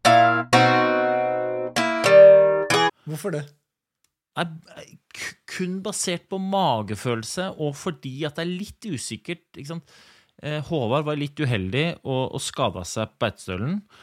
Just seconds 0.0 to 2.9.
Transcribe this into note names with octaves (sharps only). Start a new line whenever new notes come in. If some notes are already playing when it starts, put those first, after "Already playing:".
A#2 E4 F5
B2 C4 D#4 F#4
A#3 E4
D#3 G3
E3 G#4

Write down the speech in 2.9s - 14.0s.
hvorfor det? er kun basert på magefølelse, og fordi at det er litt usikkert. ikke sant? Eh, Håvard var litt uheldig og, og skada seg på Beitostølen.